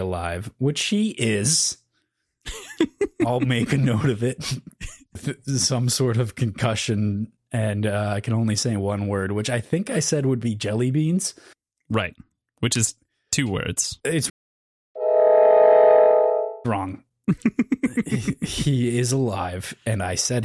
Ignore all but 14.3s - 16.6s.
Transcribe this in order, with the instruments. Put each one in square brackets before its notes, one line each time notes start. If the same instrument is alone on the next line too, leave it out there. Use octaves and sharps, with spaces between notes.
[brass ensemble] G#4 A4 B4 D#5 E5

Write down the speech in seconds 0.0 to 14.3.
alive, which he is. I'll make a note of it. Some sort of concussion, and uh, I can only say one word, which I think I said would be jelly beans. Right, which is two words. It's